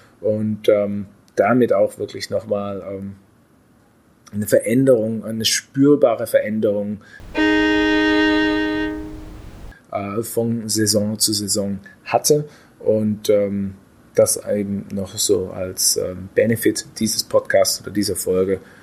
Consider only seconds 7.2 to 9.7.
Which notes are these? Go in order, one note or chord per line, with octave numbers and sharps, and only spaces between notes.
D#4 G#4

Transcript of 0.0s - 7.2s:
und ähm, damit auch wirklich nochmal ähm, eine Veränderung, eine spürbare Veränderung